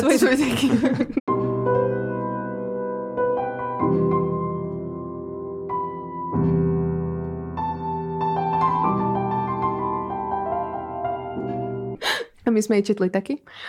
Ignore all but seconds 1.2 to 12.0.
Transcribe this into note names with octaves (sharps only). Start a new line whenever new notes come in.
C2 B2 G3 C6
B4
C5
B4
G5
B5
F2 C3 E3 G3 C6
C6
B5
E2 C3 E3 G3
A5
A5
G5
A5
C6
B5
C2 B2 G3 D6
A5
G5
A5
C6
C6
B5
G5
G5
E5
F5
G5
F5
C2 B2 G3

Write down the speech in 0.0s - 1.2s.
A svoji svoji taky.